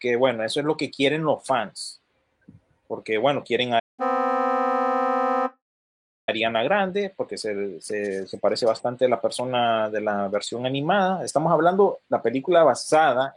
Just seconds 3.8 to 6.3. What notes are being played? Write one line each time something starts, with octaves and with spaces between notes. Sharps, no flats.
B3 C4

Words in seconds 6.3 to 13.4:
Ariana Grande, porque se, parece bastante a la persona de la versión animada. Estamos hablando de la película basada